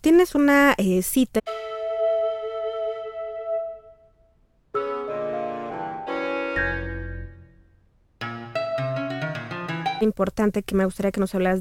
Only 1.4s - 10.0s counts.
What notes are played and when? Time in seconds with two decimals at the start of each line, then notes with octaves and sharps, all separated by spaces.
1.47 A4 E5
4.74 B3 C#4 G#4 E6
5.08 A#2 D3 D#5
5.33 F5
5.70 G2 A#2 E3 G5 A5
6.08 F#2 F#3 C#4 E4 B4 D5
6.56 F1 G6 G#6 A#6
8.21 A#2
8.55 E5
8.78 C3
8.96 C#4
9.10 F#4
9.22 D#3
9.35 A#2
9.51 F3
9.68 E3
9.86 G5